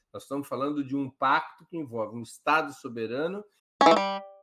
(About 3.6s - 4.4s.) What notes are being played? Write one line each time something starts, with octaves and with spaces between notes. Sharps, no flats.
C#4
E3
A3
G3